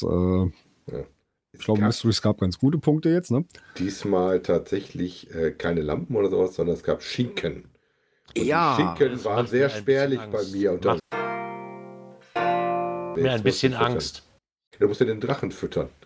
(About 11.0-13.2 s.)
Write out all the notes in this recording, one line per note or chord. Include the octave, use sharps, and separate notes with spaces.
C3 G3 A#3 F4 A#4
F2 C3 A#3 D4 F4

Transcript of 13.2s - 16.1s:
Macht mir ein bisschen. Angst. Du musst ja den Drachen füttern.